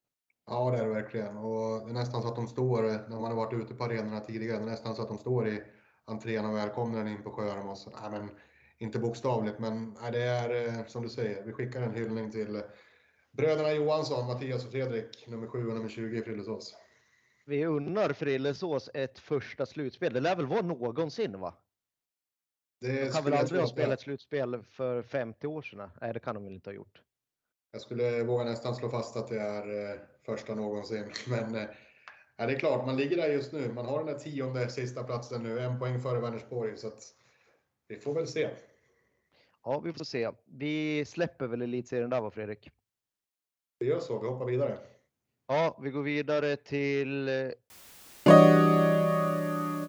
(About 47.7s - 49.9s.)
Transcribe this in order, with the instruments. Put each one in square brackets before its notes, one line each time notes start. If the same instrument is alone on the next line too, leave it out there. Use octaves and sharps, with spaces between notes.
[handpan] E3 G3 F#4 [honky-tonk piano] D4 C#5 D#5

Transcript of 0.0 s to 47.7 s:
Ja, det är det verkligen. Och det är nästan så att de står, när man har varit ute på arenorna tidigare, det är nästan så att de står i entrén och välkomnar en in på Sjörum. Och så, nej, men, inte bokstavligt, men nej, det är eh, som du säger, vi skickar en hyllning till bröderna Johansson, Mattias och Fredrik, nummer 7 och nummer 20 i Frillesås vi unnar Frillesås ett första slutspel. Det lär väl vara någonsin va? Det de kan väl aldrig ha spelat slutspel för 50 år sedan? Nej, det kan de väl inte ha gjort. Jag skulle våga nästan slå fast att det är eh, första någonsin. Men eh, ja, det är klart, man ligger där just nu. Man har den där tionde sista platsen nu, en poäng före Vänersborg. Så att vi får väl se. Ja, vi får se. Vi släpper väl elitserien där va, Fredrik? Vi gör så, vi hoppar vidare. Ja, vi går vidare till eh,